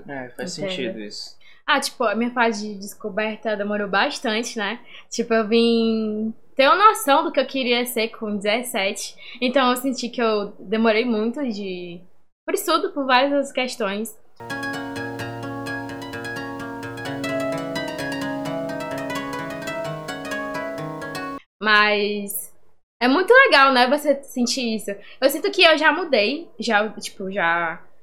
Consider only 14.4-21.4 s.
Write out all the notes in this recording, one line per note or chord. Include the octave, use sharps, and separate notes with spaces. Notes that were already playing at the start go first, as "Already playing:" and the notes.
Already playing: A#2 A#5
C#4 G#5
G#5
A#3 F#5
A#2 G#5
A#2 A#5
C#4
A#3 G#5
A#2
B5
A#2
G#5
C#4 A#5
A#3
A#2
G#5
C#3 F#5
E5
G#3
E5
E3
F#5
D#4 B5
A#5
C#3 G#5
A#5
G#3
E3 F#5
D#4
E5
C#3
D#5
B4
G#3 C#5
B4
E3
D#5
D#4
E5
D#3 F#5
C#4 F#5
D#5
G#3 C#5
E4 B4
D#3
C#4
F#4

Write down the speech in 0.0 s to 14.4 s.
É, faz Entendo. sentido isso. Ah, tipo, a minha fase de descoberta demorou bastante, né? Tipo, eu vim ter uma noção do que eu queria ser com 17. Então eu senti que eu demorei muito de. Por estudo, por várias questões.